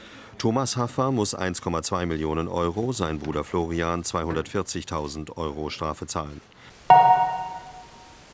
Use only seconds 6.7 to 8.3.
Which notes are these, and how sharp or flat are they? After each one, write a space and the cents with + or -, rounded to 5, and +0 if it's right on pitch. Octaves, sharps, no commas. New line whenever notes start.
F#5 +0 A#5 +0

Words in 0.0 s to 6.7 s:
Thomas Haffer muss 1,2 Millionen Euro, sein Bruder Florian 240.000 Euro Strafe zahlen.